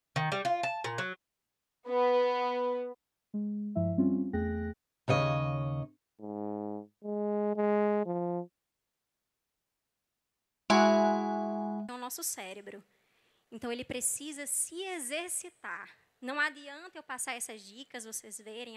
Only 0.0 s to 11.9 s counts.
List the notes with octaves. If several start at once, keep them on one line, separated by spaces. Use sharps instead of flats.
D#3
G3
F4
A5
A#2
F#3
B3
G#3
G2 F3 E4 E5
G3 C4 C#4 F4
E2 A3 G#4 G5 F#6 A#6
D#2 C#3 C#5 D#5
G#2
G#3
G#3
F3
G#3 E4 F#4 G#4 E5 G#5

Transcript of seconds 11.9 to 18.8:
é o nosso cérebro. Então ele precisa se exercitar. Não adianta eu passar essas dicas, vocês verem,